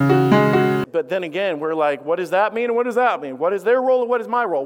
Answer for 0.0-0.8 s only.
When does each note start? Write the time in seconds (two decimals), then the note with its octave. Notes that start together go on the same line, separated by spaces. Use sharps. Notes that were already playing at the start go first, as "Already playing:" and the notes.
Already playing: C#3
0.09 F#4
0.32 G#3
0.53 F#4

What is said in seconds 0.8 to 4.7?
But then again, we're like, what does that mean what does that mean? What is their role and what is my role?